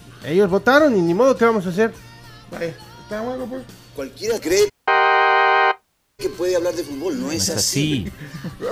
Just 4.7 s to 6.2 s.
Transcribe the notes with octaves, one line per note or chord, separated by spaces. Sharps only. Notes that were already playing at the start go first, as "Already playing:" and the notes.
G4 A#4 D#5 F#5 G5 C6